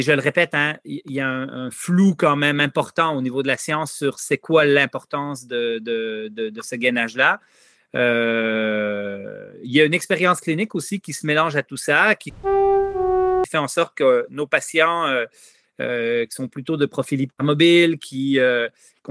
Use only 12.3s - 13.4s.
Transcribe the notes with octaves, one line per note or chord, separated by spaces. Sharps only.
G4
F#4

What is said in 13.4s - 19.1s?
fait en sorte que nos patients euh, qui sont plutôt de profil hypermobile, qui, euh, qui,